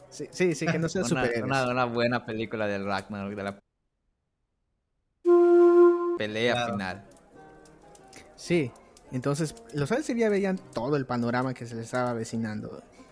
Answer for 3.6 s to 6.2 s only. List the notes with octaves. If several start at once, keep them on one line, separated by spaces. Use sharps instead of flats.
F4